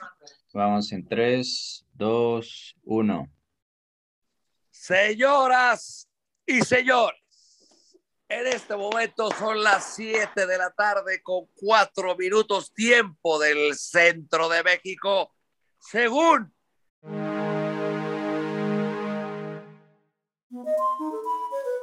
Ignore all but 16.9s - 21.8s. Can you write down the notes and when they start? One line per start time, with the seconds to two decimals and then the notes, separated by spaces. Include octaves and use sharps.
17.02 D#3 G#3
20.50 B3
20.65 D#5
20.79 C6
20.99 D#4
21.12 A4
21.25 B5
21.52 C#5
21.65 B4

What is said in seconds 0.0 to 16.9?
Vamos en 3, 2, 1. Señoras y señores, en este momento son las 7 de la tarde con 4 minutos tiempo del centro de México, según,